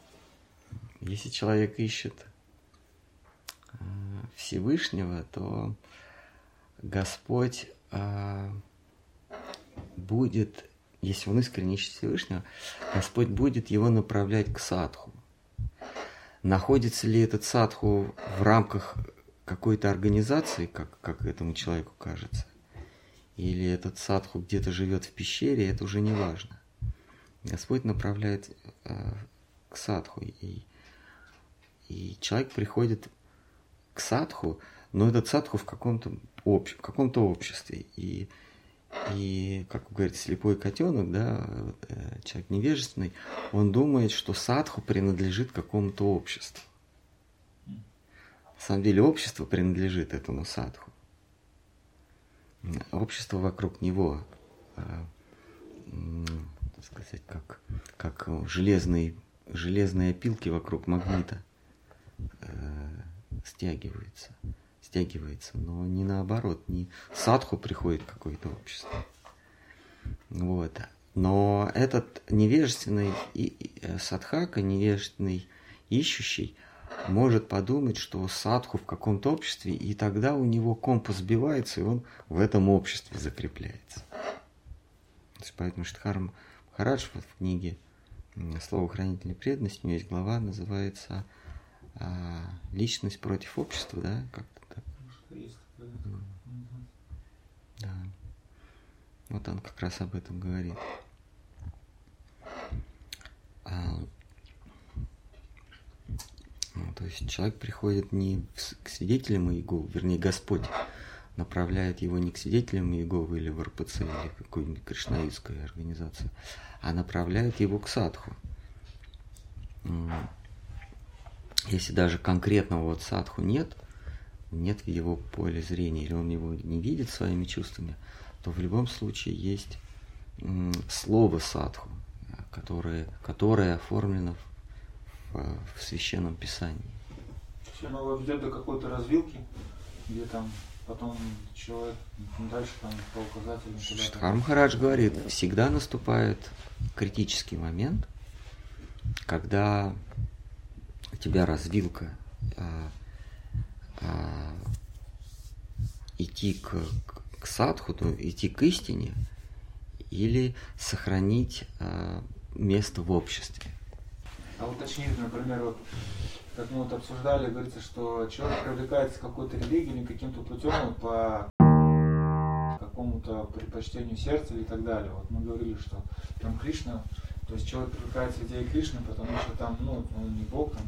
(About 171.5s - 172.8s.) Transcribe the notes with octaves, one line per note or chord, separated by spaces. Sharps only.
D#2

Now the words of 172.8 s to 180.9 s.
какому-то предпочтению сердца и так далее. Вот мы говорили, что там Кришна, то есть человек привлекается к идее Кришны, потому что там, ну, он не Бог и